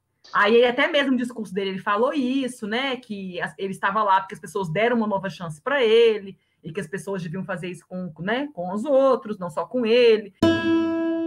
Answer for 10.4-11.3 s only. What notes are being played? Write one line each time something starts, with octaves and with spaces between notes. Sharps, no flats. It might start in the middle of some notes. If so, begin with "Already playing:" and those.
E4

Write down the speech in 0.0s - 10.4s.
Aí até mesmo no discurso dele ele falou isso, né, que ele estava lá porque as pessoas deram uma nova chance para ele e que as pessoas deviam fazer isso com, né, com os outros, não só com ele.